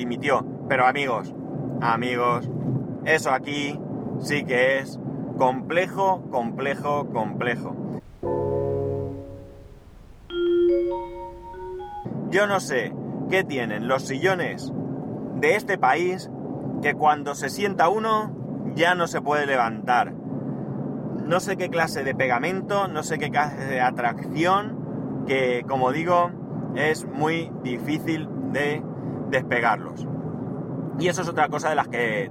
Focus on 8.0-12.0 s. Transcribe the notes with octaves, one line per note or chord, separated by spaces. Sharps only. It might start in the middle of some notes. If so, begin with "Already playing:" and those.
G2 C#3 F4 B4 A5
F4
F4
C#5
A#5
F#4
G#5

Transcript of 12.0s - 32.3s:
Yo no sé qué tienen los sillones de este país que cuando se sienta uno ya no se puede levantar. No sé qué clase de pegamento, no sé qué clase de atracción, que como digo, es muy difícil de despegarlos. Y eso es otra cosa de las que,